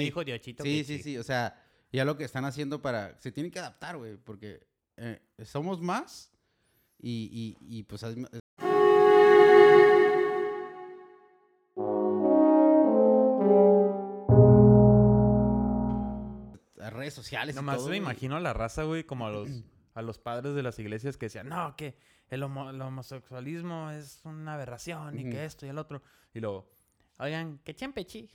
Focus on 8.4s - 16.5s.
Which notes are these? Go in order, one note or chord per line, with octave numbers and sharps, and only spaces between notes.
F#4 G#4
G#2 F#4
C#4 D#4
A3 C4
G3 G#4
B1 G#3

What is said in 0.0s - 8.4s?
me dijo Diosito Sí, sí, sí. O sea, ya lo que están haciendo para. Se tienen que adaptar, güey. Porque eh, somos más. Y, y, y, pues a,